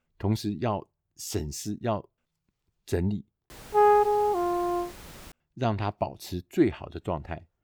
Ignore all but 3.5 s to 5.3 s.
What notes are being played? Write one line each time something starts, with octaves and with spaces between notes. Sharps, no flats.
G#4
G#4
F4